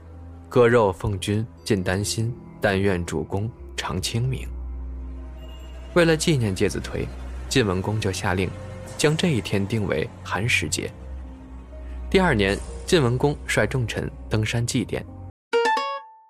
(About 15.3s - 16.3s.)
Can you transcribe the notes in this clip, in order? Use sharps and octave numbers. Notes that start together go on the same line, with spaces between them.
A#4
A5
C#5